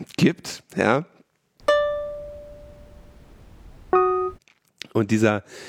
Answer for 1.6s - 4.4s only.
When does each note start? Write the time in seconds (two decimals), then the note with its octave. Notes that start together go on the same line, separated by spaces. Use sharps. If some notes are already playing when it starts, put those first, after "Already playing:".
1.68 D5
3.93 F#4 D#6